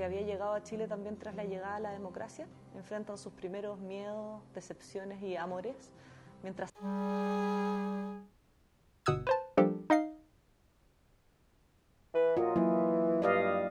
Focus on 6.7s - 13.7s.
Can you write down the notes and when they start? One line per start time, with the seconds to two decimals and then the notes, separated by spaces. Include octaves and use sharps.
6.81 G3 G#4
9.06 G1 B2 F#5 D#6 E6 G#6
9.27 B4 C5 A5
9.57 F3 G3 A#3 D4 G4 A4
9.90 D#4 D#5 F5 C7
12.13 E3 B4
12.37 A#2 F#3 F4 D#5
12.56 E3 F#3 A#3 E4
13.22 G2 D5 D#5 F5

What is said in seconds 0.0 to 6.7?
había llegado a Chile también tras la llegada a la democracia, enfrentan sus primeros miedos, decepciones y amores mientras